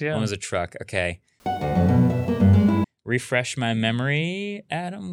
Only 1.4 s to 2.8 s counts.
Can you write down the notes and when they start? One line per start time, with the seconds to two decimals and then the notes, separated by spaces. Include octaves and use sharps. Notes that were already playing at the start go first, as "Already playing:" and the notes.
1.46 F#5
1.61 D2
1.75 F2
1.88 B2
2.10 E5
2.28 A#3
2.40 G2
2.53 G#3
2.68 E4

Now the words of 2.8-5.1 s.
Refresh my memory, Adam.